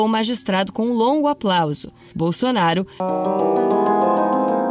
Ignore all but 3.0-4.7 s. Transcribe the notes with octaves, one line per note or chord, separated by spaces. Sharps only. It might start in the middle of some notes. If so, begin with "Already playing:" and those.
Already playing: F#3
D#3
G3
E3
B3
G#3
G#3
F3
D#4
C4
A#3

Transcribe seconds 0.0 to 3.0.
o magistrado com um longo aplauso. Bolsonaro